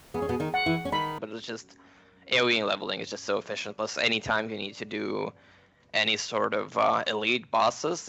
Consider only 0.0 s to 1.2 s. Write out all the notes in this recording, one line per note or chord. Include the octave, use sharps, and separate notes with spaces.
B3 G#4
C#4
B2 B3
D#3 D#4
F#5
E3 E4
C#4
D#3 D#4 B5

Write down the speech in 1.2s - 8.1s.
But it's just AoE and leveling is just so efficient. Plus, anytime you need to do any sort of uh, elite bosses,